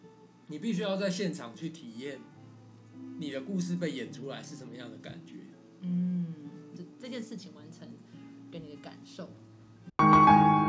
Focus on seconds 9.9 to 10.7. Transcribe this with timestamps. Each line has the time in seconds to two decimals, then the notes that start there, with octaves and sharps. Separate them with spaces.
9.99 D#3 G#3 C#6
10.13 C#6
10.27 D#3 G#3 G#5